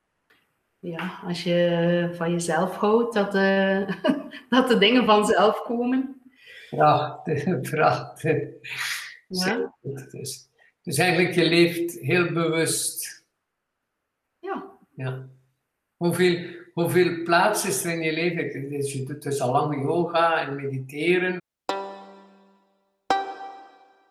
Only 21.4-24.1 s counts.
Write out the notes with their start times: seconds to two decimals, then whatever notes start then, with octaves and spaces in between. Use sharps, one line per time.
21.69 G3
23.10 G4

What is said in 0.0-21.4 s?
Ja, als je van jezelf houdt, dat de, dat de dingen vanzelf komen. Prachtig, prachtig. Ja. Dus, dus eigenlijk, je leeft heel bewust. Ja. Ja. Hoeveel, hoeveel plaats is er in je leven? Dus je doet dus al lang yoga en mediteren.